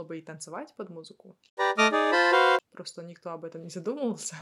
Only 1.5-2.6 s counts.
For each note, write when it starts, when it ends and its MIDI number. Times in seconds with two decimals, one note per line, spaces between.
1.59 1.71 67
1.59 1.71 71
1.59 1.71 74
1.59 1.71 82
1.78 1.88 57
1.78 1.88 75
1.78 1.88 86
1.78 1.88 87
1.78 1.88 89
1.92 2.11 63
1.92 2.11 68
1.92 2.11 74
2.12 2.31 65
2.12 2.31 72
2.12 2.31 81
2.12 2.31 83
2.32 2.55 66
2.32 2.55 71
2.32 2.55 72
2.32 2.55 77